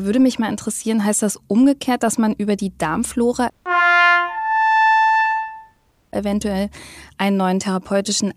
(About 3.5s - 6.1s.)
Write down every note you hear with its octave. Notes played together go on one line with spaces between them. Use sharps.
F4
A5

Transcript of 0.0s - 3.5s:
würde mich mal interessieren, heißt das umgekehrt, dass man über die Darmflora